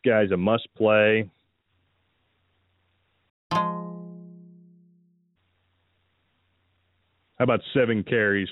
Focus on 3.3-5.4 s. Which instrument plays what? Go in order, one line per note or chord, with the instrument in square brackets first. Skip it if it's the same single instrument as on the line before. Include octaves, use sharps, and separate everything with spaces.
[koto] F3 G#3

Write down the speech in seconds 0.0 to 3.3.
guy's a must play.